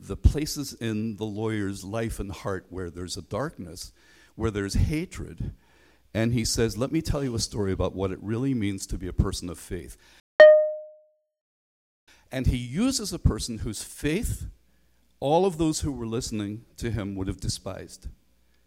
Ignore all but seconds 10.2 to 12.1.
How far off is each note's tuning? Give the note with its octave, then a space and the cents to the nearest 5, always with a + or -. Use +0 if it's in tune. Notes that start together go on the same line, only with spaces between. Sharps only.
D#5 -25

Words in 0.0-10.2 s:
the places in the lawyer's life and heart where there's a darkness, where there's hatred. And he says, Let me tell you a story about what it really means to be a person of faith.